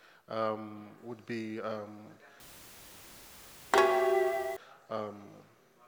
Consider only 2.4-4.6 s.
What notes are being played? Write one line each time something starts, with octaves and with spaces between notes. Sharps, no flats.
A#3 C#4 F#4 G4 E5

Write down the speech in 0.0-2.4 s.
Um, would be um,